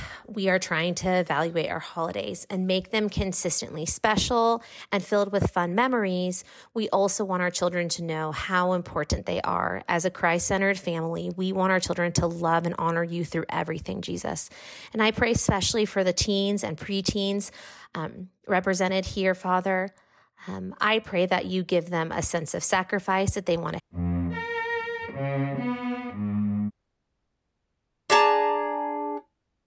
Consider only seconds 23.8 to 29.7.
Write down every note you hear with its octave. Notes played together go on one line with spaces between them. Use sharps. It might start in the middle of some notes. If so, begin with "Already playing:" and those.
F2
A#4
C#3
B3
G#2
D4 G#4 A5 A#5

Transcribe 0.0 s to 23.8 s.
we are trying to evaluate our holidays and make them consistently special and filled with fun memories, we also want our children to know how important they are. As a Christ centered family, we want our children to love and honor you through everything, Jesus. And I pray especially for the teens and preteens um, represented here, Father. Um, I pray that you give them a sense of sacrifice, that they want to